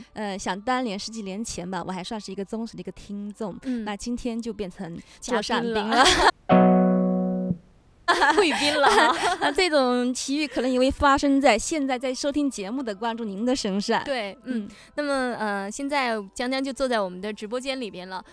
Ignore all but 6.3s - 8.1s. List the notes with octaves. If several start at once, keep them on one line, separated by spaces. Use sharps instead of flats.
F#3 B3 C#5 D#5 E5 F#5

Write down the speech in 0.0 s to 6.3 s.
嗯，想当年十几年前吧，我还算是一个忠实的一个听众，嗯那今天就变成嘉宾了，